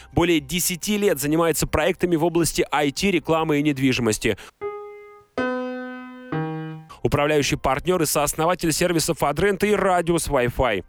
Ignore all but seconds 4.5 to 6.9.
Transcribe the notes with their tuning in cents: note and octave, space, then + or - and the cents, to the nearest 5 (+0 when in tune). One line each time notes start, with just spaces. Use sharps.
G#4 -10
B3 +35
D#3 +30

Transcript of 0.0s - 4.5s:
Более 10 лет занимается проектами в области IT, рекламы и недвижимости.